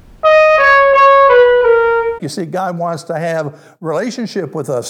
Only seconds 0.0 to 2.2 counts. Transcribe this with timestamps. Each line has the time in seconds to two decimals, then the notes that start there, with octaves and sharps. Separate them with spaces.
0.23 D#5
0.58 C#5
0.93 C#5
1.28 B4
1.63 A#4